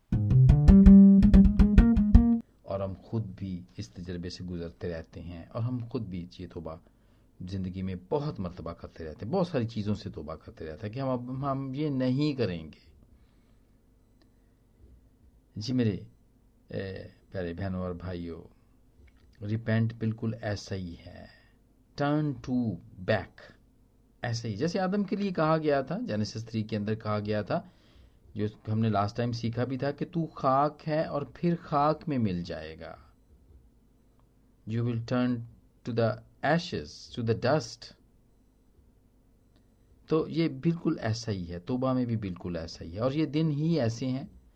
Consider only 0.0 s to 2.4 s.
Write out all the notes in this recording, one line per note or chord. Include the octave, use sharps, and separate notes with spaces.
G#2
C3
D3
G3
G3
G#3
G3
G#3
G#3
A#3
G#3
A#3